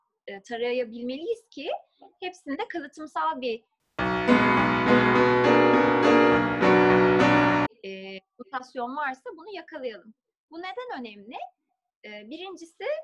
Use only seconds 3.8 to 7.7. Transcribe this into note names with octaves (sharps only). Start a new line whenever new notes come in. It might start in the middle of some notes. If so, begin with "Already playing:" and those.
B1
B2 G#3 B3
B1
B2 G#3 B3
B2
A#3 D4 G#4
B2
A#3 D4 G#4
B1
B2 F#3 D4 F#4
B1
B2 F#3 D4 F#4